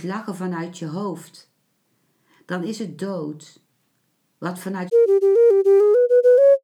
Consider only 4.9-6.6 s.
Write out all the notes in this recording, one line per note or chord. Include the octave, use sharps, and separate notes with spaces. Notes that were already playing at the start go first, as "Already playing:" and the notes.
A#4
G4
G4
A#4
G4
G4
G#4
B4
B4
B4
C#5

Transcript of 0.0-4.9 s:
lachen vanuit je hoofd. Dan is het dood. Wat vanuit